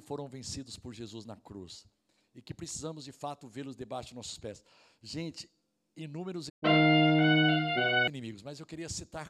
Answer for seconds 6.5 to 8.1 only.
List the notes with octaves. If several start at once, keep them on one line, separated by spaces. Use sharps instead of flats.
D#3 F5
F#5
F5
B2 F#5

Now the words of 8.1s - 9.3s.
inimigos, mas eu queria citar